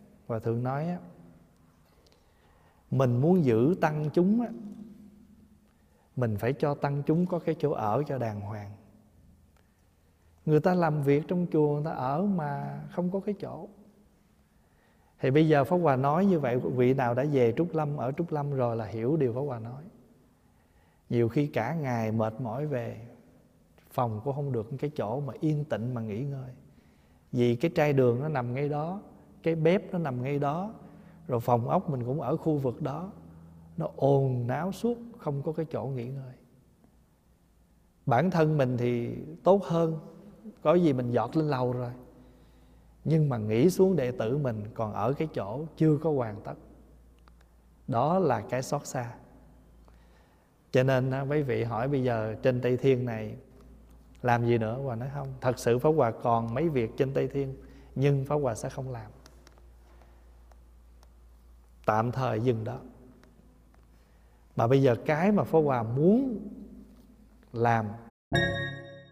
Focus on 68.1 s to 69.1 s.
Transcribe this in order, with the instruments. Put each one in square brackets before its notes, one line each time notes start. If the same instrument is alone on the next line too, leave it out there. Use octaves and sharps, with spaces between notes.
[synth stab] G#1 C#2 C#3 F3 C#5 A#6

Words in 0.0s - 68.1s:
Hòa Thượng nói á, Mình muốn giữ tăng chúng á, Mình phải cho tăng chúng có cái chỗ ở cho đàng hoàng. Người ta làm việc trong chùa Người ta ở mà không có cái chỗ. Thì bây giờ Pháp Hòa nói như vậy Vị nào đã về Trúc Lâm Ở Trúc Lâm rồi là hiểu điều Pháp Hòa nói. Nhiều khi cả ngày mệt mỏi về Phòng cũng không được cái chỗ mà yên tĩnh mà nghỉ ngơi vì cái chai đường nó nằm ngay đó, cái bếp nó nằm ngay đó, rồi phòng ốc mình cũng ở khu vực đó. Nó ồn náo suốt, không có cái chỗ nghỉ ngơi. Bản thân mình thì tốt hơn, có gì mình dọt lên lầu rồi. Nhưng mà nghĩ xuống đệ tử mình còn ở cái chỗ chưa có hoàn tất. Đó là cái xót xa. Cho nên quý vị hỏi bây giờ trên tây thiên này làm gì nữa? Hòa nói không. Thật sự Pháp Hòa còn mấy việc trên Tây Thiên Nhưng Pháp Hòa sẽ không làm. Tạm thời dừng đó. Mà bây giờ cái mà Pháp Hòa muốn làm